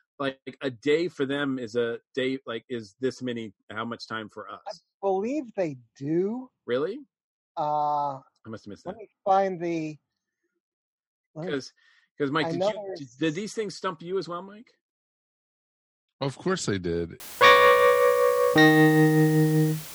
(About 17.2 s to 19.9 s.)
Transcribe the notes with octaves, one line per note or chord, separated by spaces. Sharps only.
B4 C#5 C#6 D6 A#6
D#3 A#6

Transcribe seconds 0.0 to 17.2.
like a day for them is a day like is this many how much time for us I Believe they do. really Uh, i must have missed let that me find the. because because mike did you did, did these things stump you as well mike Of course they did.